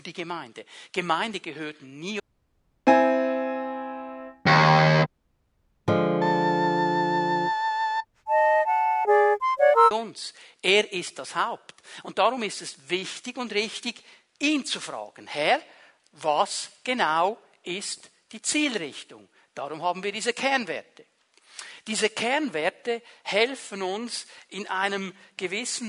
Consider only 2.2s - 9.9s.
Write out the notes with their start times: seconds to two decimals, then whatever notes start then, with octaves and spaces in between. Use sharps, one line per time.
2.87 C4 E4 G#5
4.46 D#2
5.88 D3 F3 G#3
6.22 A5
8.28 D#5 A5
8.65 F#5 A5
9.06 G#4 D5
9.39 C6
9.58 C#5 D5 F#5
9.75 A#4 C6 E6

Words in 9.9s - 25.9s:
uns. Er ist das Haupt. Und darum ist es wichtig und richtig, ihn zu fragen. Herr, was genau ist die Zielrichtung? Darum haben wir diese Kernwerte. Diese Kernwerte helfen uns in einem gewissen